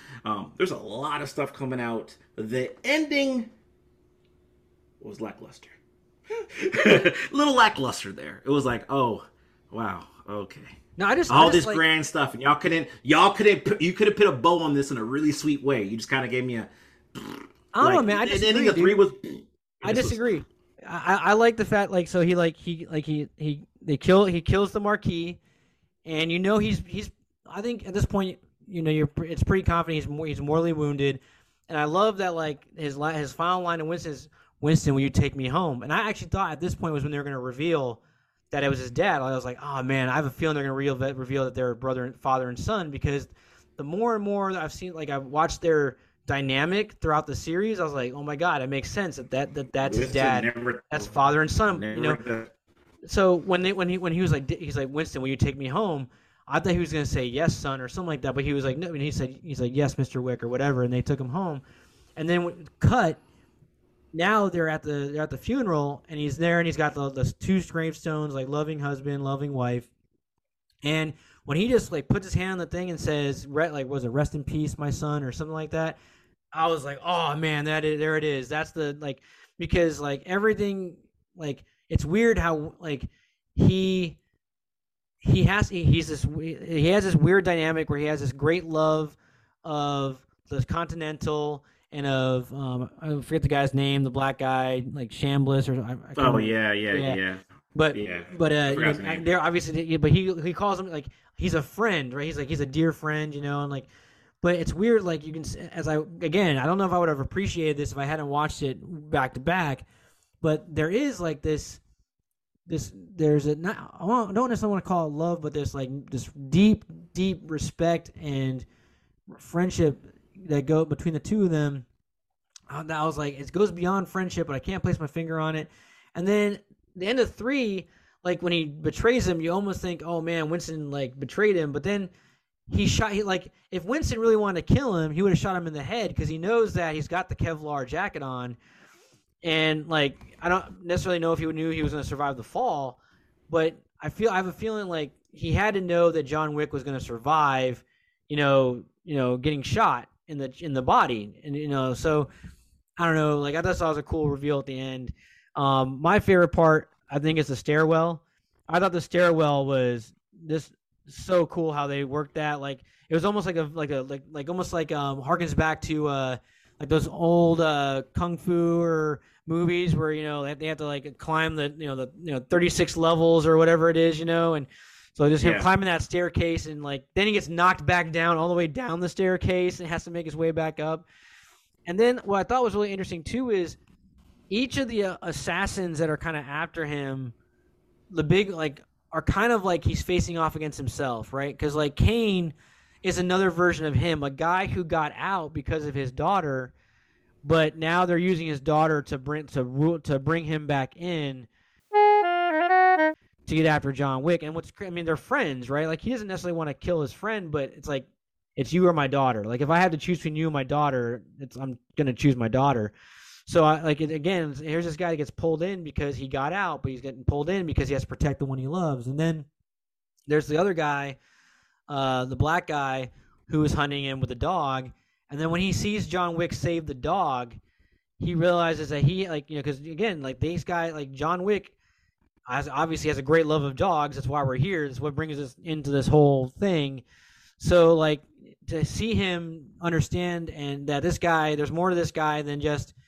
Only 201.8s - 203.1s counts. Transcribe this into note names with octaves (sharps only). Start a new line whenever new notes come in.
G#4
F4
D#4
F4
F#4
D#4